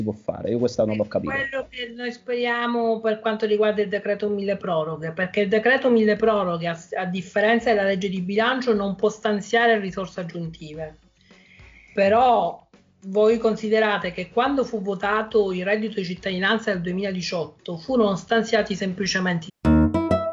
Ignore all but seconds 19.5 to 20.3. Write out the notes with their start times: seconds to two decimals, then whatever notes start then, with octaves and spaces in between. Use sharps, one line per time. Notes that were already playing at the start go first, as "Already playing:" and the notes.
19.65 D#2
19.94 E4
20.11 E5